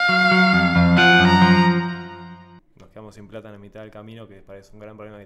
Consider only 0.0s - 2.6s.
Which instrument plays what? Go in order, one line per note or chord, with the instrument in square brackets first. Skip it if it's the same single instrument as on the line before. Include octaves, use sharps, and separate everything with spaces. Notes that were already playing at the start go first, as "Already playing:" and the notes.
Already playing: [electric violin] F5
[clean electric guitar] F#3
F#3
F2
F2
[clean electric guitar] F3 [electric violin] F#5
[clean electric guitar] F#2
[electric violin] A#5
[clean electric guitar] F3